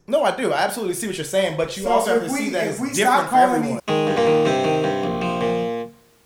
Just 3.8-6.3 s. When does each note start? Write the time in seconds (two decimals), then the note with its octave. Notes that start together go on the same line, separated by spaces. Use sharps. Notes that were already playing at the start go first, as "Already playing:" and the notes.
3.88 D#3 G#3
4.07 G2
4.17 A#2 A#3
4.27 D#3
4.45 G2 C3 C4
4.64 D#3
4.84 G2
5.03 A#1
5.22 F3
5.41 A#2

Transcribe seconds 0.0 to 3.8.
no, I do. I absolutely see what you're saying, but you So also have to we, see that if it's we different stop calling everyone.